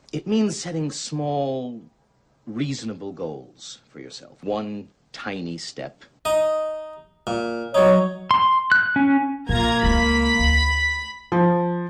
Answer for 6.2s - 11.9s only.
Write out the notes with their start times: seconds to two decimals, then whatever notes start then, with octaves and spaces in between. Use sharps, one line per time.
6.25 D#4 D#5
7.27 A#2
7.74 F#3 D#4 C#5
8.31 C6
8.72 F#6
8.96 C#4
9.49 A#1 A#3 F4 A#5 G#6
9.83 C#2 A3 B5 B6
10.39 D2
11.32 F3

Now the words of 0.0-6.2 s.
It means setting small, reasonable goals for yourself. One tiny step